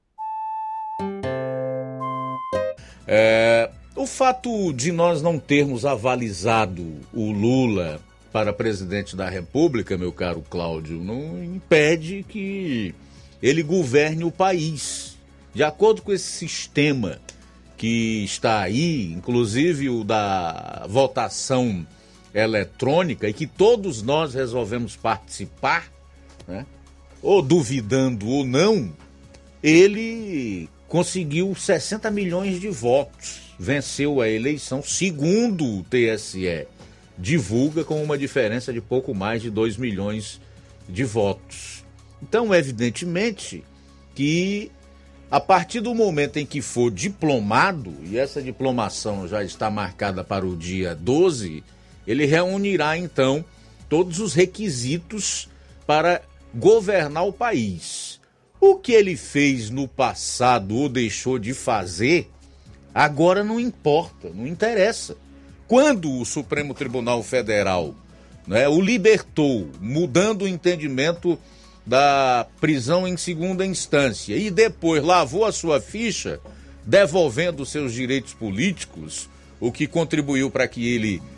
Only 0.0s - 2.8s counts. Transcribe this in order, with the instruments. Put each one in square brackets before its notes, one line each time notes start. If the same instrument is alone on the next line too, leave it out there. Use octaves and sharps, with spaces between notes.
[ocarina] A5
[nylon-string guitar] G3
[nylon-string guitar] C3 A4 [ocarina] C5
[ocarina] C6
[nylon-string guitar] C5 D#5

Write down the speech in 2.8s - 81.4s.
É, o fato de nós não termos avalizado o Lula para presidente da República, meu caro Cláudio, não impede que ele governe o país. De acordo com esse sistema que está aí, inclusive o da votação eletrônica, e que todos nós resolvemos participar, né? ou duvidando ou não, ele conseguiu 60 milhões de votos, venceu a eleição, segundo o TSE divulga, com uma diferença de pouco mais de 2 milhões de votos. Então, evidentemente que a partir do momento em que for diplomado, e essa diplomação já está marcada para o dia 12, ele reunirá então todos os requisitos para governar o país. O que ele fez no passado ou deixou de fazer, agora não importa, não interessa. Quando o Supremo Tribunal Federal né, o libertou, mudando o entendimento da prisão em segunda instância e depois lavou a sua ficha, devolvendo seus direitos políticos, o que contribuiu para que ele